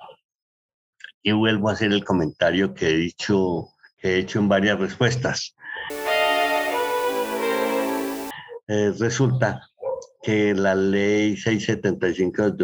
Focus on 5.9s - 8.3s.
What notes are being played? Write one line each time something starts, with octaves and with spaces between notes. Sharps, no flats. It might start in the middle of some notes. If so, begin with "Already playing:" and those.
Already playing: D4 F#4 A4
D#5 F5
B4
A3 C#4 E4 G4
A#4 C5